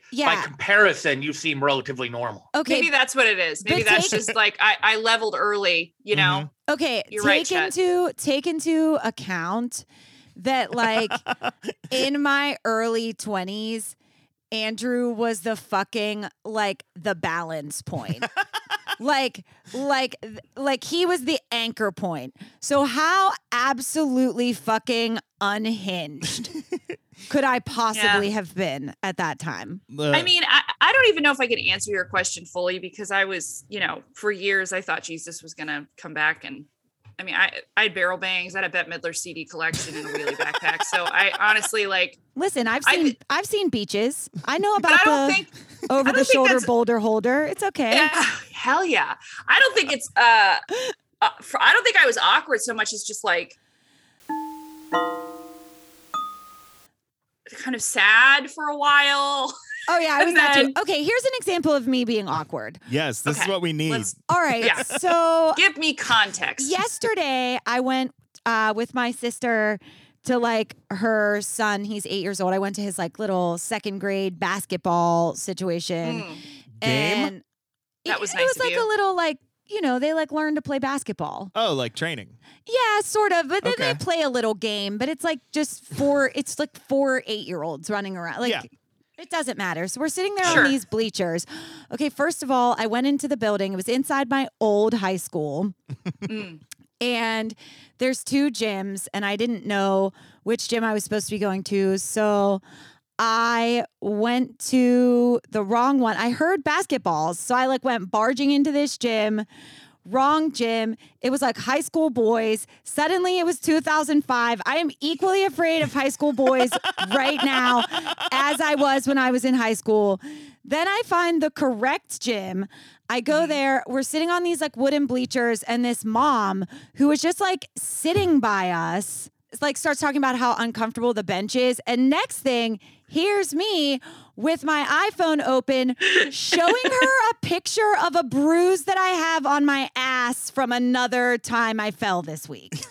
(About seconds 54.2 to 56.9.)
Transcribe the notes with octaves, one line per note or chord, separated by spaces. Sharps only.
D#4
D#4 E4 B4 F5 C6 D#6
D#6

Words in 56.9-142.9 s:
kind of sad for a while. Oh yeah, I was And that too. Okay, here's an example of me being awkward. Yes, this is what we need. let's- All right, Yeah. so Give me context. yesterday I went uh, with my sister to like her son. He's eight years old. I went to his like little second grade basketball situation, Mm. Game? and That was it, nice was of like you. a little like you know they like learn to play basketball. Oh, like training. Yeah, sort of. But then Okay. they play a little game, but it's like just four. It's like four eight year olds running around. Like Yeah. it doesn't matter. So we're sitting there Sure. on these bleachers. Okay, first of all, I went into the building. It was inside my old high school, Mm. And there's two gyms, and I didn't know which gym I was supposed to be going to. So I went to the wrong one. I heard basketballs. So I like went barging into this gym. Wrong gym. It was like high school boys. Suddenly it was 2005. I am equally afraid of high school boys right now as I was when I was in high school. Then I find the correct gym. I go mm-hmm. there. We're sitting on these like wooden bleachers, and this mom who was just like sitting by us like starts talking about how uncomfortable the bench is. And next thing, here's me with my iPhone open showing her a picture of a bruise that I have on my ass from another time I fell this week.